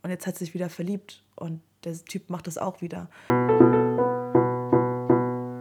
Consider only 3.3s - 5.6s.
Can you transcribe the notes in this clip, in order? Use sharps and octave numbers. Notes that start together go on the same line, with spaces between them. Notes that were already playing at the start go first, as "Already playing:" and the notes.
Already playing: B2
A4
B2
A4
B3
B2
B2
B2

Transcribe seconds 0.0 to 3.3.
Und jetzt hat sie sich wieder verliebt. Und der Typ macht das auch wieder.